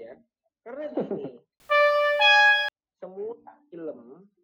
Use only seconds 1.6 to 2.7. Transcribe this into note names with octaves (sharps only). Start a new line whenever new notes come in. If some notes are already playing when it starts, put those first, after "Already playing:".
D5
G#5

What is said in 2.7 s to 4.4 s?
semua film